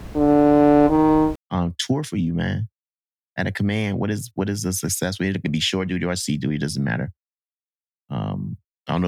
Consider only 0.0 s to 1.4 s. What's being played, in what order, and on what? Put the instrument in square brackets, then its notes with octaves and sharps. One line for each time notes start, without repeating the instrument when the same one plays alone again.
[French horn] D3
D#3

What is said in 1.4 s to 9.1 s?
um tour for you, man? At a command, what is what is a successful? It could be short duty or sea duty, doesn't matter. Um, I don't know